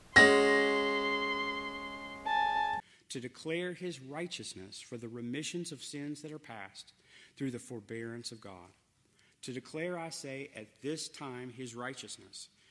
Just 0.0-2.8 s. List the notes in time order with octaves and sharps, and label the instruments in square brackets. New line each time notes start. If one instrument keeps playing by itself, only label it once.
[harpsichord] G#3 C#4 F#4 [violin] C6 [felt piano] A#6
[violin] G#5 A5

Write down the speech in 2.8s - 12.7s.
to declare his righteousness for the remissions of sins that are past through the forbearance of God. To declare, I say, at this time his righteousness,